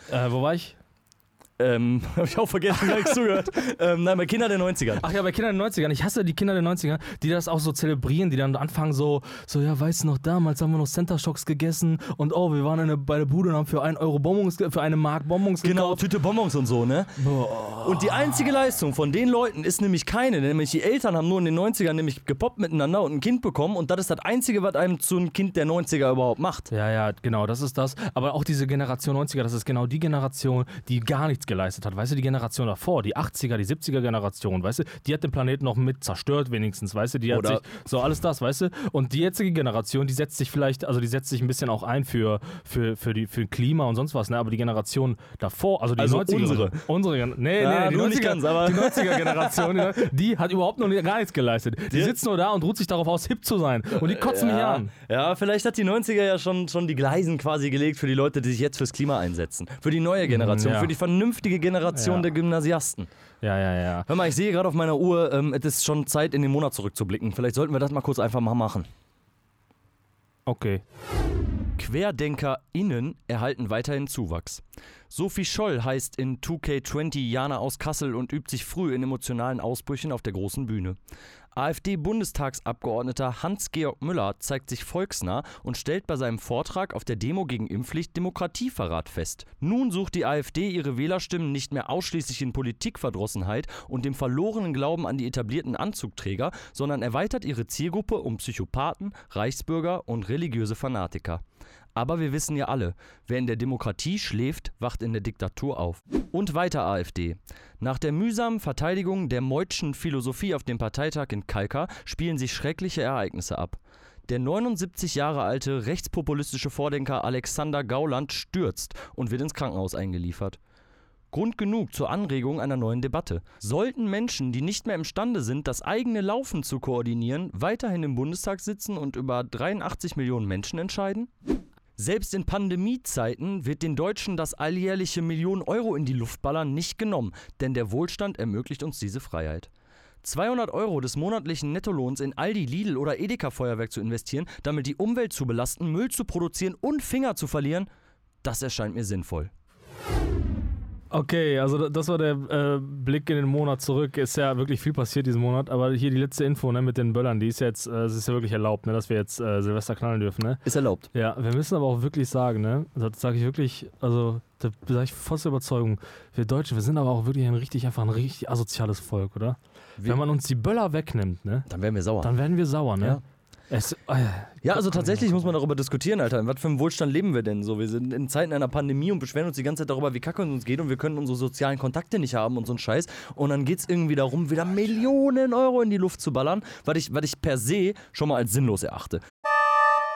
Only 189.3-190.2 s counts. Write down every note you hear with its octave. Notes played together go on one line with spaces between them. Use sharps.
D5 D#5 A5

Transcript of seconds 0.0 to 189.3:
Äh, wo war ich? Ähm, hab ich auch vergessen, gar nichts zugehört. Ähm, nein, bei Kinder der 90er. Ach ja, bei Kindern der 90ern. Ich hasse die Kinder der 90er, die das auch so zelebrieren, die dann anfangen so, so ja, weißt du noch, damals haben wir noch Center Shocks gegessen und oh, wir waren in der, bei der Bude und haben für einen Euro Bonbons, für eine Mark Bonbons Genau, gekauft. Tüte Bonbons und so, ne? Und die einzige Leistung von den Leuten ist nämlich keine, nämlich die Eltern haben nur in den 90ern nämlich gepoppt miteinander und ein Kind bekommen und das ist das Einzige, was einem zu einem Kind der 90er überhaupt macht. Ja, ja, genau, das ist das. Aber auch diese Generation 90er, das ist genau die Generation, die gar nichts geleistet hat. Weißt du, die Generation davor, die 80er, die 70er Generation, weißt du, die hat den Planeten noch mit zerstört wenigstens, weißt du, die hat Oder- sich, so alles das, weißt du. Und die jetzige Generation, die setzt sich vielleicht, also die setzt sich ein bisschen auch ein für, für, für, die, für Klima und sonst was, ne? Aber die Generation davor, also die Also 90er. unsere. Unsere, nee, Ja, nee, die du 90er, nicht ganz, aber- die 90er Generation, die, hat überhaupt noch gar nichts geleistet. Die Die- sitzt nur da und ruht sich darauf aus, hip zu sein. Und die kotzen mich ja, an. ja, vielleicht hat die 90er ja schon, schon die Gleisen quasi gelegt für die Leute, die sich jetzt fürs Klima einsetzen. Für die neue Generation, ja. für die vernünftige Generation Ja. der Gymnasiasten. Ja, ja, ja. Hör mal, ich sehe gerade auf meiner Uhr, ähm, es ist schon Zeit, in den Monat zurückzublicken. Vielleicht sollten wir das mal kurz einfach mal machen. Okay. QuerdenkerInnen erhalten weiterhin Zuwachs. Sophie Scholl heißt in 2K20 Jana aus Kassel und übt sich früh in emotionalen Ausbrüchen auf der großen Bühne. AfD-Bundestagsabgeordneter Hans-Georg Müller zeigt sich volksnah und stellt bei seinem Vortrag auf der Demo gegen Impfpflicht Demokratieverrat fest. Nun sucht die AfD ihre Wählerstimmen nicht mehr ausschließlich in Politikverdrossenheit und dem verlorenen Glauben an die etablierten Anzugträger, sondern erweitert ihre Zielgruppe um Psychopathen, Reichsbürger und religiöse Fanatiker. Aber wir wissen ja alle, wer in der Demokratie schläft, wacht in der Diktatur auf. Und weiter AfD. Nach der mühsamen Verteidigung der Meutschen Philosophie auf dem Parteitag in Kalkar spielen sich schreckliche Ereignisse ab. Der 79 Jahre alte rechtspopulistische Vordenker Alexander Gauland stürzt und wird ins Krankenhaus eingeliefert. Grund genug zur Anregung einer neuen Debatte. Sollten Menschen, die nicht mehr imstande sind, das eigene Laufen zu koordinieren, weiterhin im Bundestag sitzen und über 83 Millionen Menschen entscheiden? Selbst in Pandemiezeiten wird den Deutschen das alljährliche Millionen Euro in die Luft ballern nicht genommen, denn der Wohlstand ermöglicht uns diese Freiheit. 200 Euro des monatlichen Nettolohns in Aldi, Lidl oder Edeka Feuerwerk zu investieren, damit die Umwelt zu belasten, Müll zu produzieren und Finger zu verlieren, das erscheint mir sinnvoll. Okay, also da- das war der äh, Blick in den Monat zurück. Ist ja wirklich viel passiert diesen Monat, aber hier die letzte Info ne, mit den Böllern, die ist jetzt, äh, es ist ja wirklich erlaubt, ne, dass wir jetzt äh, Silvester knallen dürfen, ne? Ist erlaubt. Ja, wir müssen aber auch wirklich sagen, ne, das sage ich wirklich, also da sage ich vollste Überzeugung, wir Deutsche, wir sind aber auch wirklich ein richtig, einfach ein richtig asoziales Volk, oder? Wir- Wenn man uns die Böller wegnimmt, ne, Dann wären wir sauer. dann werden wir sauer, ne? Ja. Es, äh, Ja, also tatsächlich muss man darüber diskutieren, Alter. In was für einem Wohlstand leben wir denn so? Wir sind in Zeiten einer Pandemie und beschweren uns die ganze Zeit darüber, wie kacke es uns geht und wir können unsere sozialen Kontakte nicht haben und so ein Scheiß. Und dann geht es irgendwie darum, wieder Millionen Euro in die Luft zu ballern, was ich, was ich per se schon mal als sinnlos erachte.